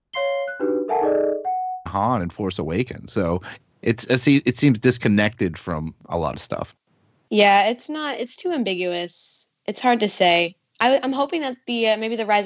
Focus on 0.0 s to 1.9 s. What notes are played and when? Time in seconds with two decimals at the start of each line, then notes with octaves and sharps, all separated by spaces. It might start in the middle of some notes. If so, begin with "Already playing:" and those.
0.13 C#5 F5 C6 C7 G7
0.48 F#6
0.60 D4 D#4 F#4 G4 B4
0.88 A4 A#4 E5 F#5 G#5 A5
1.01 D#4 G#4 A4 D5 D#5
1.45 F#5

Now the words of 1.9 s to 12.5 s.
Han in Force Awakens. So it's it's it seems disconnected from a lot of stuff. Yeah, it's not. It's too ambiguous. It's hard to say. I, I'm hoping that the uh, maybe the rise